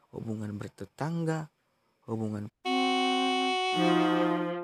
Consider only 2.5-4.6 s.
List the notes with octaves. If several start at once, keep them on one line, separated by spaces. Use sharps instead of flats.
C4 F#4
F3 D#4